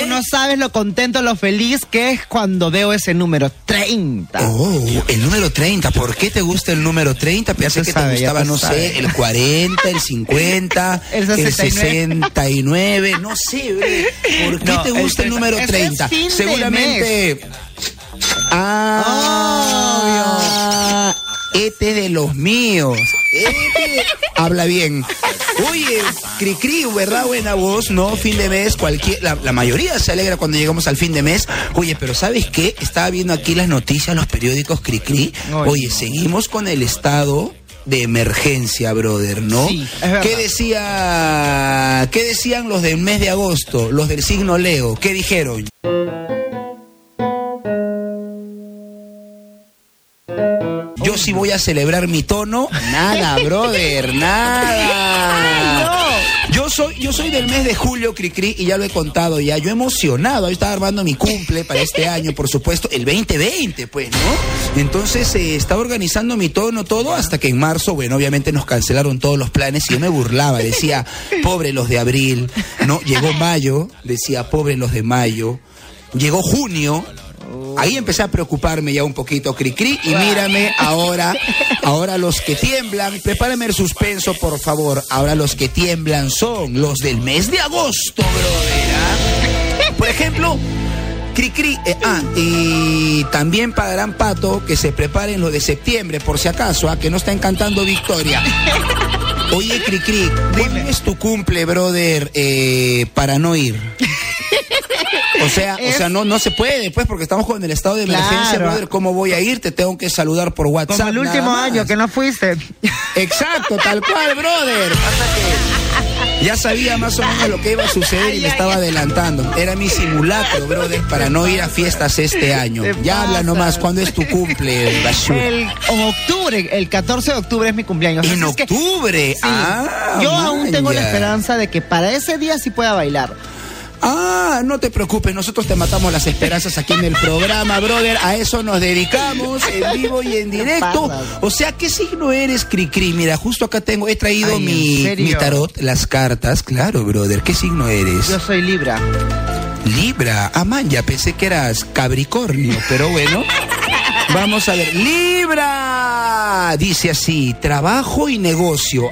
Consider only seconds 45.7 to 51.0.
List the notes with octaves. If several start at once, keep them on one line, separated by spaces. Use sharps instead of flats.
F3
E3
C4
B3
B3
G#3
F3
G#3
E3